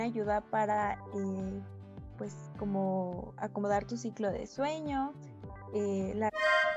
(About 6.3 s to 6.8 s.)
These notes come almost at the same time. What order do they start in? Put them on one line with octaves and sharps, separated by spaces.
D#5 C6 G6 F5